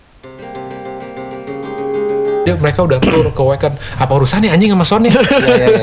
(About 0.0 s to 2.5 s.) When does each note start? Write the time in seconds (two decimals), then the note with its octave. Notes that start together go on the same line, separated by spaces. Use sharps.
0.23 C3
0.39 G3 A#3
0.55 C3
0.70 G3 A#3
0.85 C3
1.00 G3 A#3
1.16 C3
1.31 G3 A#3
1.47 C#3
1.63 G#3 D#4 G4
1.78 C#3
1.93 G#3 D#4 G4
2.09 C#3
2.25 G#3 D#4 G4